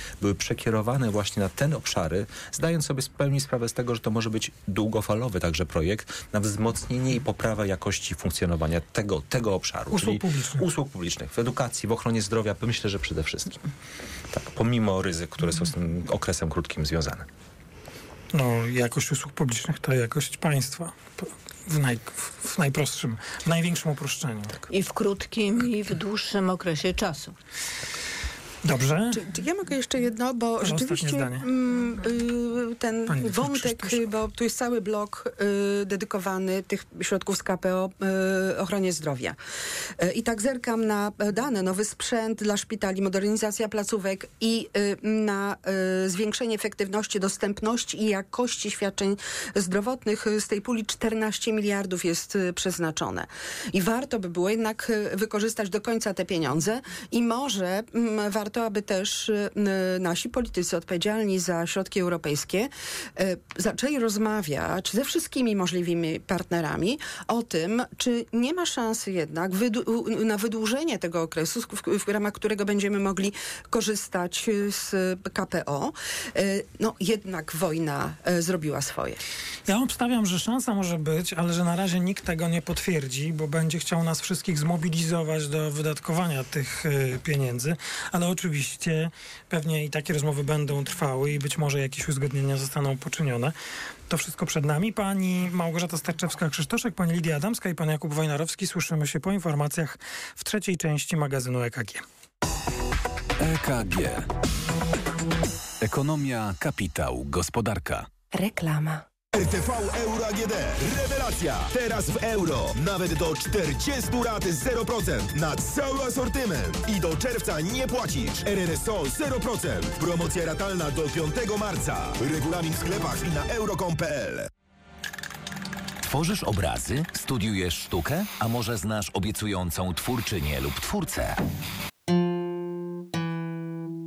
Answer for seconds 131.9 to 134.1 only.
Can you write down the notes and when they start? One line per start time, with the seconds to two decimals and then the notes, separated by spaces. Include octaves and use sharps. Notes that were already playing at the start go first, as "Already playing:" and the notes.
132.08 F3
133.14 E3